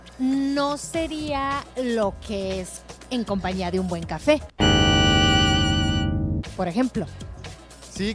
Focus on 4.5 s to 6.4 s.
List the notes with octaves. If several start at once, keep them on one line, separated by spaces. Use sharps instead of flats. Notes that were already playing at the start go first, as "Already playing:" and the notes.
F#1 D#2 G#2 G4 F#6